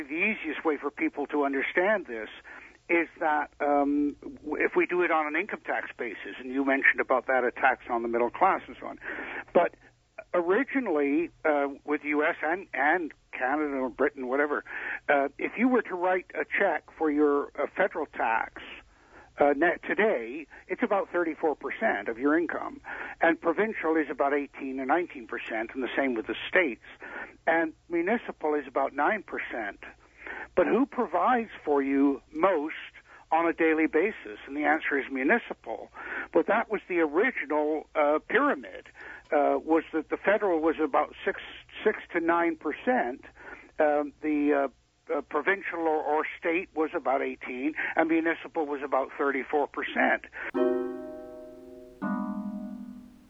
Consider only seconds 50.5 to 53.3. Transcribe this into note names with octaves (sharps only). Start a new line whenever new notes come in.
C4 D#4 F4 F#4 B4 D#5
G3 G#3 A#3 B3 D4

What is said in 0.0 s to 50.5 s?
the easiest way for people to understand this is that um, if we do it on an income tax basis, and you mentioned about that a tax on the middle class and so on, but originally uh, with U.S. and and Canada or Britain, whatever, uh, if you were to write a check for your uh, federal tax uh, net today, it's about 34% of your income. And provincial is about 18 or 19%, and the same with the states. And municipal is about 9%. But who provides for you most on a daily basis? And the answer is municipal. But that was the original uh, pyramid, uh, was that the federal was about 6, 6 to 9%. Um, the uh, provincial or, or state was about 18, and municipal was about 34 percent.